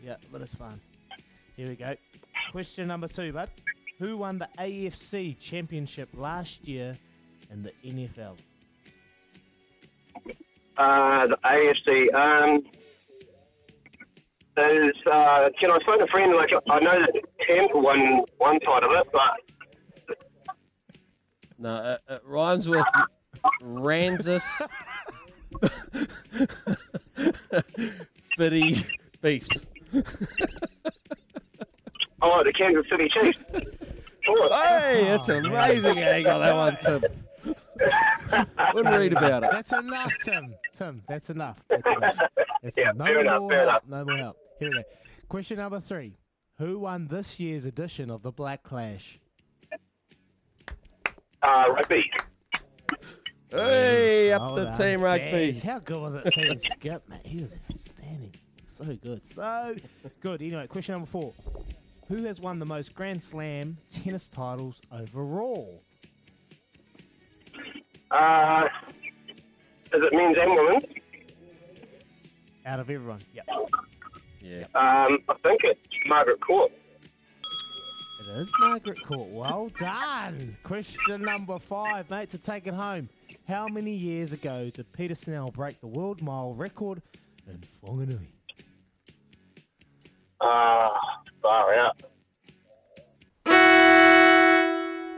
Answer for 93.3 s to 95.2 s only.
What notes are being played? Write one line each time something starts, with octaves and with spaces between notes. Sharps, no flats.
E4 F#4